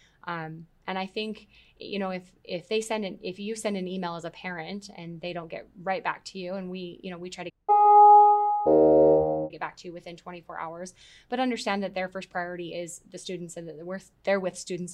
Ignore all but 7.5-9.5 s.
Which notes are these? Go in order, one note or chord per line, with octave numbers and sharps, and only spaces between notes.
G#4
D#2